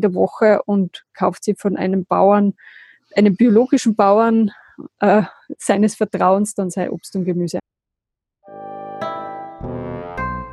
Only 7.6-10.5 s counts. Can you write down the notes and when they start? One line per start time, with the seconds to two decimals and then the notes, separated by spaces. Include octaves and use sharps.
8.46 G#1 D5 G5
9.01 E4
9.61 D#1 F2 B2
10.17 B1 C5